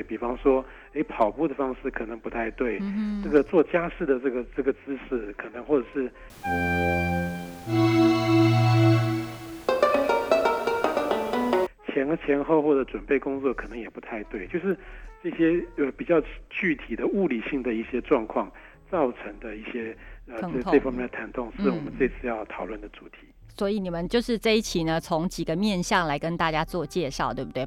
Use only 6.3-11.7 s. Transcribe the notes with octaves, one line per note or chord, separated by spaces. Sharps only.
F2 G5
A#2 E4 F#5 C#6 E6 C7
C5
D5
C#4
A#4
E5
A#4
A#4
D#3
D4
A3
B3
F#3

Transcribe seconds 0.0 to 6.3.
比方说，诶，跑步的方式可能不太对，这个做家事的这个这个姿势可能，或者是